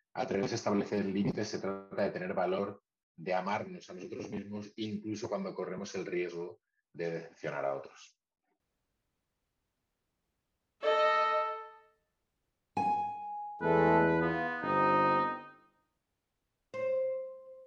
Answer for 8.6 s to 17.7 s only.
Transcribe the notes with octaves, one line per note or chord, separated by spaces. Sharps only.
A4 D#5
G#5
E2 G#3 A3 A4 B4
B3 F4
G1 C4 D#4
C5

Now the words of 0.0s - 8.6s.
atreverse a establecer límites, se trata de tener valor, de amarnos a nosotros mismos, incluso cuando corremos el riesgo de decepcionar a otros.